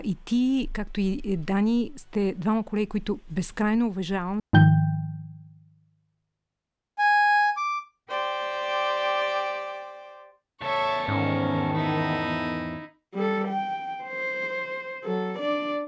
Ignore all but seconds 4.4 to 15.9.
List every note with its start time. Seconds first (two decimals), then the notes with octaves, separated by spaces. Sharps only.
4.53 G#2 D#3 F3 G5 G6
6.98 G#5
7.57 D6
8.09 G4 C5 D5 G5
10.61 E2 A4 C#5 E5
11.08 G#2 D#3 B3 C#4 A#4
11.75 D#4 E4
13.14 G3 A4
13.48 G5
14.04 C5
15.04 F#3 A4
15.39 D4 D5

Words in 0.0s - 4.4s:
и ти, както и Дани, сте двама колеги, които безкрайно уважавам,